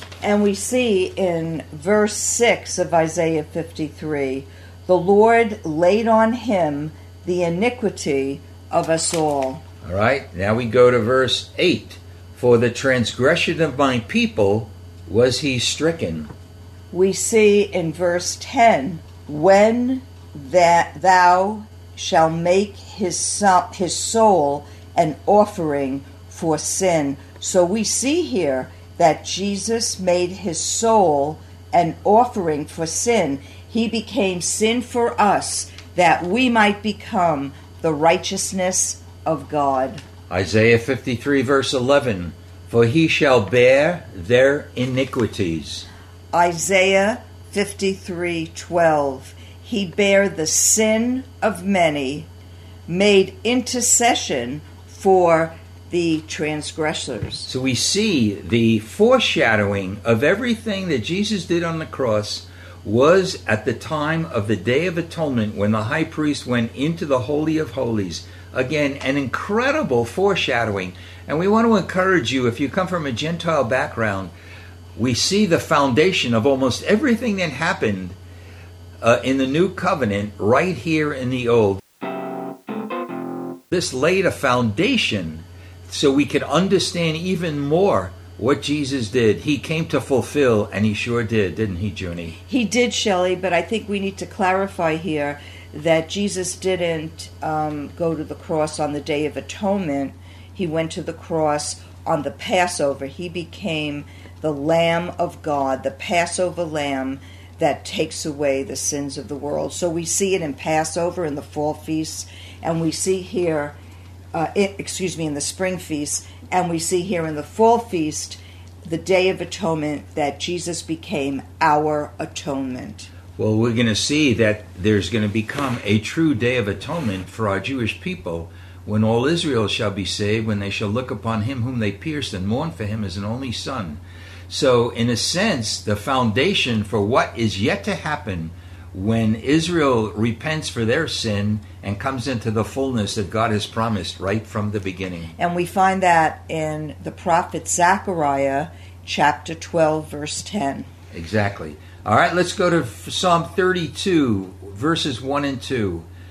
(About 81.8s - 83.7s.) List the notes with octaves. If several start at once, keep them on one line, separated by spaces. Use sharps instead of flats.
C#3 F#3 B3 G4 E5
C3 G#3 A3
B3 F4 B4 C5
C3 F3